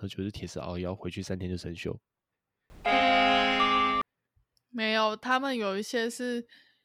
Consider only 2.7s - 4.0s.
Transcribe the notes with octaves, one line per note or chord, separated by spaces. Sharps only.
G#3 C4 F5
D6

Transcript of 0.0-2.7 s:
他觉得铁丝熬腰，回去三天就生锈。